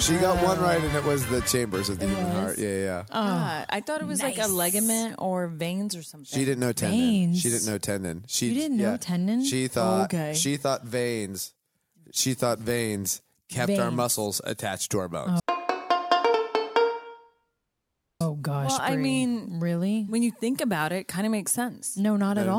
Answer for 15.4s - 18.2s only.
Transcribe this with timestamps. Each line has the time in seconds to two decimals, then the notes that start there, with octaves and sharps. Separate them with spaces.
15.48 F4
15.69 F#4
15.90 F4
16.11 F4
16.24 A#4
16.34 A4
16.55 A4
16.76 A#4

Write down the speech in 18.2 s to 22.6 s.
Oh gosh. Well, I Brie. mean- really? When you think about it, kind of makes sense. No, not at no, all.